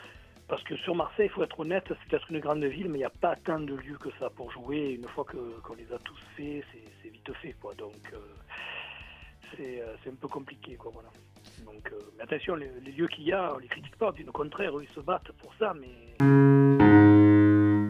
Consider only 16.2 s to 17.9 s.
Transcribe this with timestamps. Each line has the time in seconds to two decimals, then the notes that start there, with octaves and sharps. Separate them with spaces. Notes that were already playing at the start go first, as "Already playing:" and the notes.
Already playing: C#3
16.80 G#2